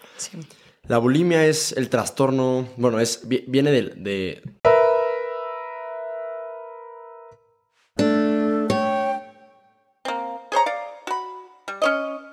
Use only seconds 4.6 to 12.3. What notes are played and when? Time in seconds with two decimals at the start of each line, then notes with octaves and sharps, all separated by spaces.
4.65 A#4 B4 E5
7.99 A3 D4 A4
8.70 C#5 G5
10.05 A#3 C4
10.52 G#4 C5 C#5 A#5
10.66 D5 F5
11.07 F#4 B5
11.68 G3
11.82 C#4 C#5 D#5